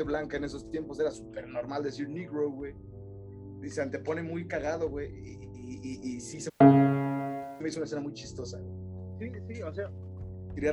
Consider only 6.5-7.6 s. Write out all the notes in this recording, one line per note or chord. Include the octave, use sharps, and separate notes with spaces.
C#3